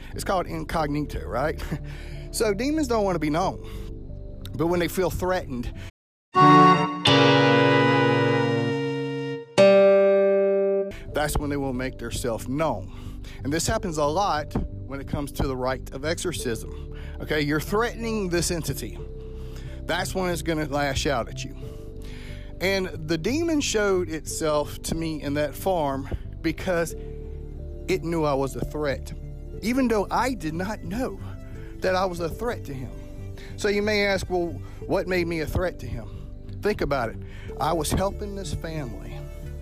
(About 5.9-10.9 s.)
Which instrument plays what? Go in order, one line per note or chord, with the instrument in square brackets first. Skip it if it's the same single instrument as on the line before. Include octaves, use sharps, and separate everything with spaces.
[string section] D3 F3 A#5 [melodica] F#4
[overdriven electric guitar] A#2 D5 [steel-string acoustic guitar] C#3 [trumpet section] G#4 B4 [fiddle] A#4
[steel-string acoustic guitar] G3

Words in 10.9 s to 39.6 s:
that's when they will make themselves known. And this happens a lot when it comes to the rite of exorcism. Okay, you're threatening this entity. That's when it's going to lash out at you. And the demon showed itself to me in that farm because it knew I was a threat, even though I did not know that I was a threat to him. So you may ask, well, what made me a threat to him? Think about it. I was helping this family